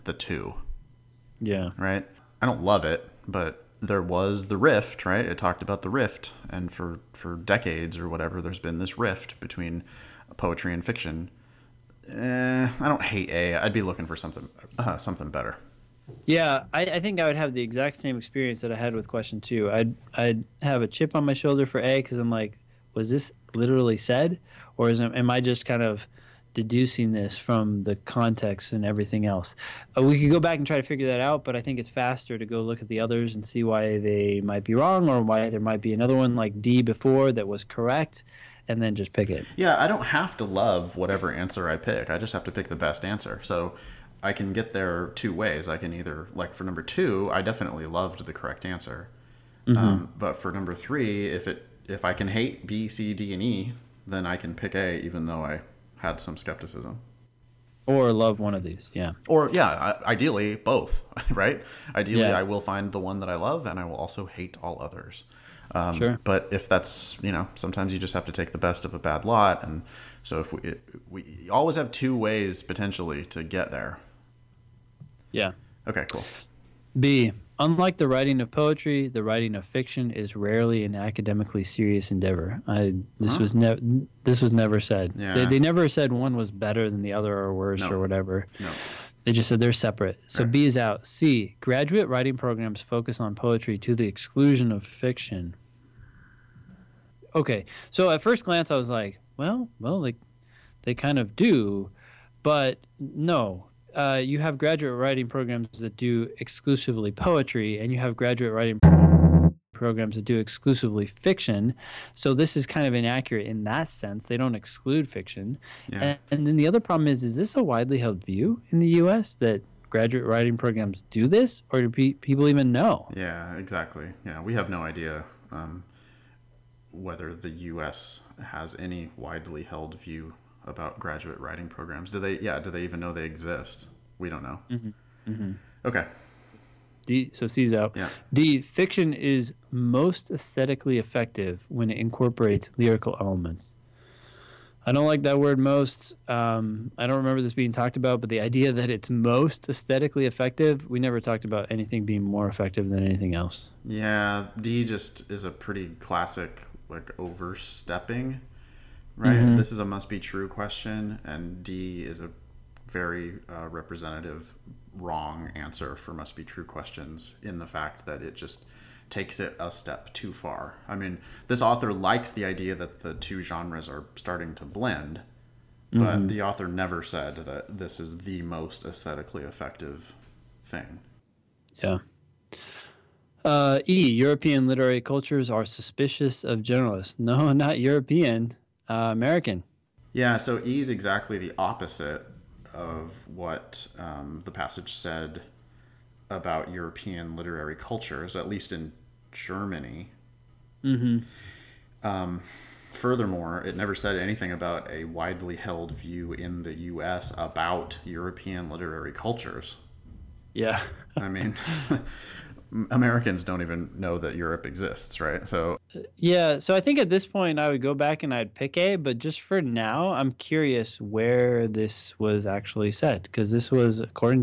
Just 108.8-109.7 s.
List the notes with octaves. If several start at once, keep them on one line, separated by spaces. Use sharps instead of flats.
E2 D#3 F3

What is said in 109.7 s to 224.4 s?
programs that do exclusively fiction. So this is kind of inaccurate in that sense. They don't exclude fiction. Yeah. And, and then the other problem is: is this a widely held view in the U.S. that graduate writing programs do this, or do pe- people even know? Yeah, exactly. Yeah, we have no idea um, whether the U.S. has any widely held view about graduate writing programs. Do they? Yeah, do they even know they exist? We don't know. Mm-hmm. Okay. D, so C's out. Yeah. D, fiction is most aesthetically effective when it incorporates lyrical elements. I don't like that word most. Um, I don't remember this being talked about, but the idea that it's most aesthetically effective, we never talked about anything being more effective than anything else. Yeah, D just is a pretty classic like overstepping, right? Mhm. This is a must be true question, and D is a very uh, representative wrong answer for must be true questions in the fact that it just takes it a step too far. I mean, this author likes the idea that the two genres are starting to blend, but the author never said that this is the most aesthetically effective thing. Yeah. Uh, e. European literary cultures are suspicious of generalists. No, not European. Uh, American. Yeah, so E is exactly the opposite of what um, the passage said about European literary cultures, at least in Germany. Mm-hmm. Um, furthermore, it never said anything about a widely held view in the U.S. about European literary cultures. Yeah. I mean, Americans don't even know that Europe exists, right? So Yeah, so I think at this point I would go back and I'd pick A, but just for now, I'm curious where this was actually set because this was according